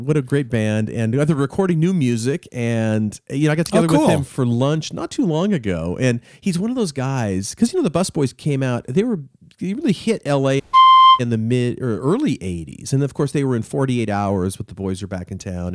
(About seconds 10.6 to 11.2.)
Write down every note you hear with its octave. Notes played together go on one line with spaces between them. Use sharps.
C6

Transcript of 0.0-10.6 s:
What a great band! And they're recording new music, and you know I got together Oh, cool. with him for lunch not too long ago. And he's one of those guys because you know the Bus Boys came out. They were they really hit L.A.